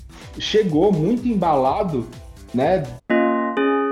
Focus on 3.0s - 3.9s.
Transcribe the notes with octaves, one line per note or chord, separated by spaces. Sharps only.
A#3 C#4 F4 D#5
C#4 G#4